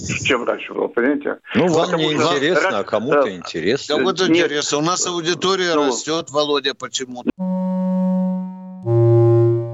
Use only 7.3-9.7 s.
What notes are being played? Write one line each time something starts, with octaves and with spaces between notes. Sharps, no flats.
F#3
A#2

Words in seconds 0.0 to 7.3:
чем раньше было, понимаете? Ну, вам Потому не интересно, раз, а кому-то э, интересно. Кому-то интересно. У нас аудитория ну, растет, Володя, почему-то.